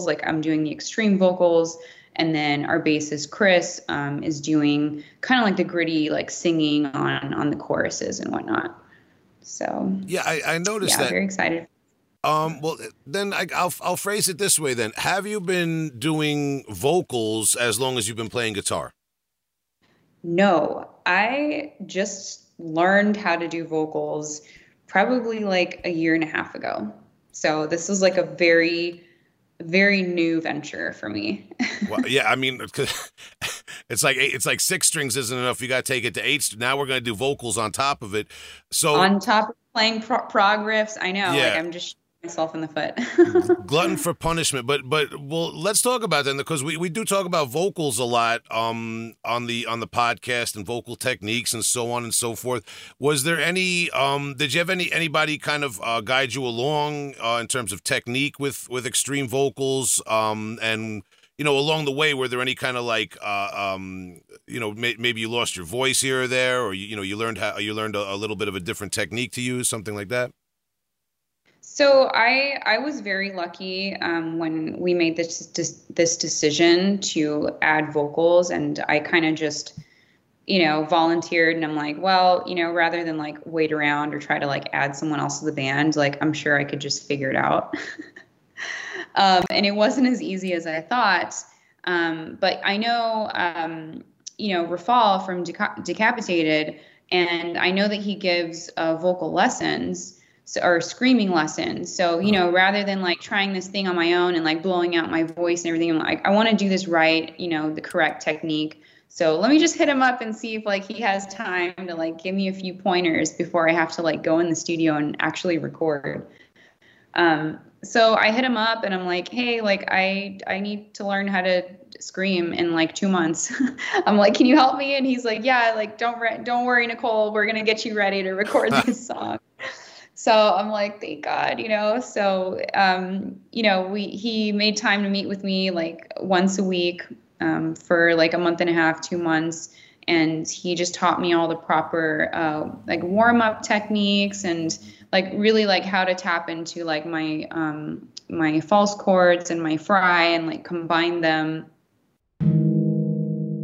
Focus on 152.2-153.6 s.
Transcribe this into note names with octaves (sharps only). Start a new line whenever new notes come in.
D#3 E3 G#3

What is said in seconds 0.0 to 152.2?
Like I'm doing the extreme vocals, and then our bassist Chris um, is doing kind of like the gritty, like singing on on the choruses and whatnot. So yeah, I, I noticed yeah, that. Very excited. Um, well, then I, will I'll phrase it this way. Then, have you been doing vocals as long as you've been playing guitar? No, I just learned how to do vocals probably like a year and a half ago. So this was like a very, very new venture for me. well, yeah, I mean, it's like it's like six strings isn't enough. You got to take it to eight. Now we're going to do vocals on top of it. So on top of playing pro- prog riffs, I know. Yeah. Like I'm just myself in the foot. Glutton for punishment, but but well, let's talk about that because we, we do talk about vocals a lot um on the on the podcast and vocal techniques and so on and so forth. Was there any um did you have any anybody kind of uh, guide you along uh, in terms of technique with with extreme vocals um and you know, along the way, were there any kind of like, uh, um, you know, may- maybe you lost your voice here or there, or you, you know, you learned how you learned a, a, little bit of a different technique to use, something like that? So I I was very lucky um, when we made this, this decision to add vocals, and I kind of just you know volunteered, and I'm like, well, you know, rather than like wait around or try to like add someone else to the band, like I'm sure I could just figure it out. Um, and it wasn't as easy as I thought. Um, but I know, um, you know, Rafal from Deca- Decapitated, and I know that he gives uh, vocal lessons so, or screaming lessons. So, you know, rather than like trying this thing on my own and like blowing out my voice and everything, I'm like, I want to do this right, you know, the correct technique. So let me just hit him up and see if like he has time to like give me a few pointers before I have to like go in the studio and actually record. Um, so I hit him up and I'm like, hey, like I I need to learn how to scream in like two months. I'm like, can you help me? And he's like, yeah, like don't re- don't worry, Nicole, we're gonna get you ready to record this song. So I'm like, thank God, you know. So um, you know, we he made time to meet with me like once a week um, for like a month and a half, two months, and he just taught me all the proper uh, like warm up techniques and like really like how to tap into like my um my false chords and my fry and like combine them